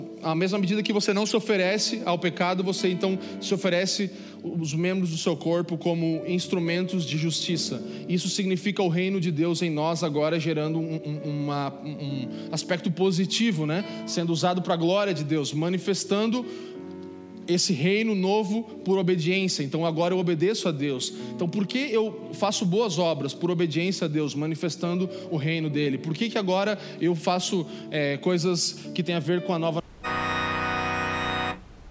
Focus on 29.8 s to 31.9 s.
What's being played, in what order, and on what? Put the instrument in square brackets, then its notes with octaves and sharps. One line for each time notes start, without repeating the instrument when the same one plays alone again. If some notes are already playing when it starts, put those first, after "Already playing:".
[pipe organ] F#2 D#3 B3 F#4 D#6 A#6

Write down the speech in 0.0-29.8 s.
à mesma medida que você não se oferece ao pecado, você então se oferece os membros do seu corpo como instrumentos de justiça. Isso significa o reino de Deus em nós agora gerando um, um, uma, um aspecto positivo, né? Sendo usado para a glória de Deus, manifestando esse reino novo por obediência. Então agora eu obedeço a Deus. Então por que eu faço boas obras? Por obediência a Deus, manifestando o reino dele. Por que, que agora eu faço é, coisas que têm a ver com a nova